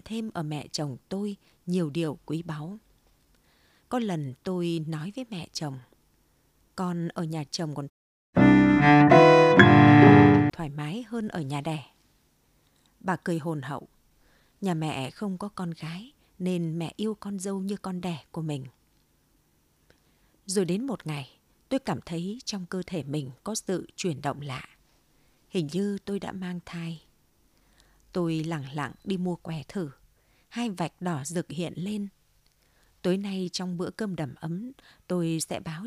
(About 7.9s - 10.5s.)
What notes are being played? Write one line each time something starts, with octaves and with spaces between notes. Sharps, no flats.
C2 G3 D4
D3
D#3 F4 B4 E5 F#5
G2 A#2 D3 F4 G#6
G2 G#4